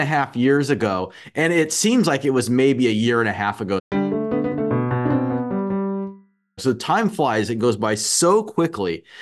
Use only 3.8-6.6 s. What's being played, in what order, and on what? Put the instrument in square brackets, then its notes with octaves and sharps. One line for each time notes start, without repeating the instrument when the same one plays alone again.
[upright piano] D3 [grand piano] G3
[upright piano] A3
[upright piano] D3 [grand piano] B3
[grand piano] B3
[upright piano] D3
[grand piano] A3
[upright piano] B2
B2
[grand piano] D4
[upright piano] B2 [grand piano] C4
[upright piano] B3
G3
G3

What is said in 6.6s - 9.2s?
So time flies. It goes by so quickly